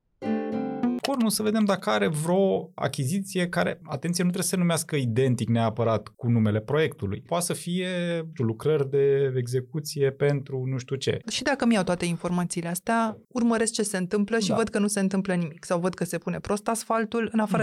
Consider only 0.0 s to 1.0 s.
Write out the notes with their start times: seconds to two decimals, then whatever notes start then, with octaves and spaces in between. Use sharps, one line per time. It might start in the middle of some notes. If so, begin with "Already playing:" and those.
0.22 A3 D4 G4 C5
0.52 D3 G3 C4
0.83 F3 B3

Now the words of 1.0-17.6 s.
Cornu, să vedem dacă are vreo achiziție care, atenție, nu trebuie să se numească identic neapărat cu numele proiectului. Poate să fie lucrări de execuție pentru nu știu ce. Și dacă mi iau toate informațiile astea, urmăresc ce se întâmplă și da. văd că nu se întâmplă nimic sau văd că se pune prost asfaltul, în afară